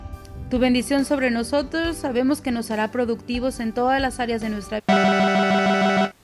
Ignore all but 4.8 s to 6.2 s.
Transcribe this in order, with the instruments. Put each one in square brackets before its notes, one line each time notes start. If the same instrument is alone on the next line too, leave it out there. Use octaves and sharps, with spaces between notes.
[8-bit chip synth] G3 E5 F#5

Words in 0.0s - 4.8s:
Tu bendición sobre nosotros sabemos que nos hará productivos en todas las áreas de nuestra